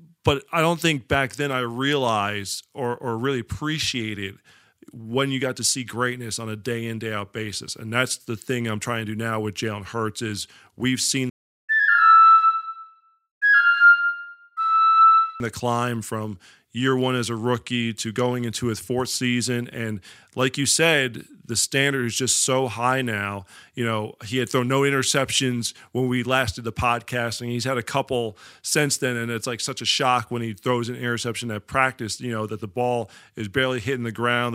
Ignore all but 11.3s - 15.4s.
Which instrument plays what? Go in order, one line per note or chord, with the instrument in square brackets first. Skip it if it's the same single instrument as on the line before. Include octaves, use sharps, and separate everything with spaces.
[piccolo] A6
G#6
F6
E6
G#6
F6
E6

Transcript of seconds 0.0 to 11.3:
but i don't think back then i realized or, or really appreciated when you got to see greatness on a day in day out basis. And that's the thing i'm trying to do now with jalen hurts is we've seen